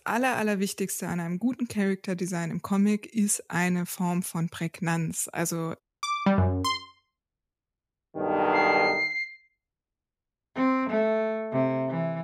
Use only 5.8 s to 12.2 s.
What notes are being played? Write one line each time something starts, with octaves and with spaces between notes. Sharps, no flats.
D6
G3
F#2
C6
B1 G2 D#3
C7
C4
A3
C3
E3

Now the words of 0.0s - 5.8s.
Aller, Allerwichtigste an einem guten Character Design im Comic ist eine Form von Prägnanz, also